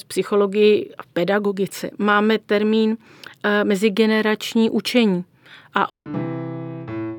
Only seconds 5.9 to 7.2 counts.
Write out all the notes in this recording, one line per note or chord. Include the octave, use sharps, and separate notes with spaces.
D3
C3 E3
A2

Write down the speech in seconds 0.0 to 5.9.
psychologii a pedagogice máme termín eh, mezigenerační učení. A